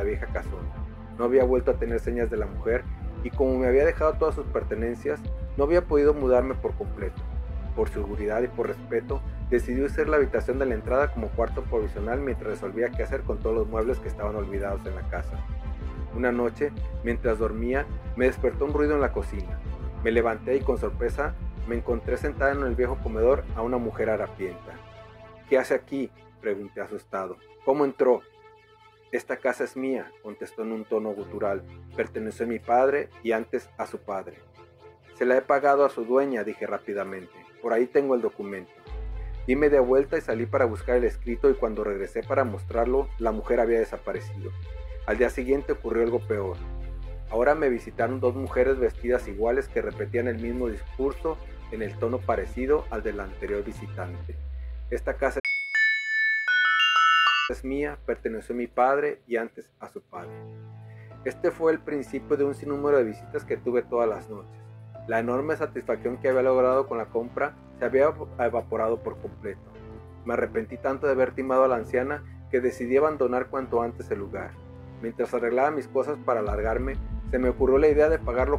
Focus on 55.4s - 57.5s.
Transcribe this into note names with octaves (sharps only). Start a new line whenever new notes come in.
C#7
A6
F#6
E6
F7
E6
D6